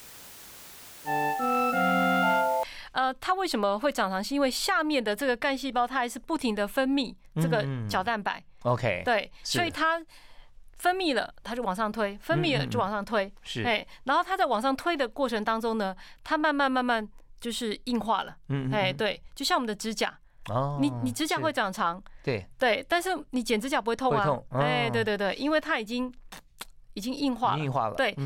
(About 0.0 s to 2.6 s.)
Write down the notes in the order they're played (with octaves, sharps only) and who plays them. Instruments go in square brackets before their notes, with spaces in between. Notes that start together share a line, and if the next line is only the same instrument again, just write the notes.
[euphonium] D3 [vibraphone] G5 [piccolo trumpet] A5
[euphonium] B3 [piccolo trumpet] E6
[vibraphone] F#3 F#5 E6 [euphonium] C4 [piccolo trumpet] F5
[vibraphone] C5 E5 A5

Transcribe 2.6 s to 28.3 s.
呃，它为什么会长长？是因为下面的这个干细胞它还是不停的分泌这个角蛋白。OK，对，所以它 分泌了，它就往上推；分泌了就往上推。是，哎，然后它在往上推的过程当中呢，它慢慢慢慢就是硬化了。嗯，哎，对，就像我们的指甲。哦，你你指甲会长长，对对，但是你剪指甲不会痛啊痛，哎，对对对，因为它已经已经硬化了，硬化了，对。